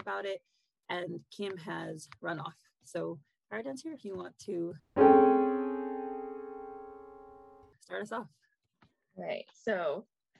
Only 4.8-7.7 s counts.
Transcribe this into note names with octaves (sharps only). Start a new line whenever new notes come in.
C4 C#4 G#4 A4 G5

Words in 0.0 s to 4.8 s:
about it. And Kym has run off. So, Fire here if you want to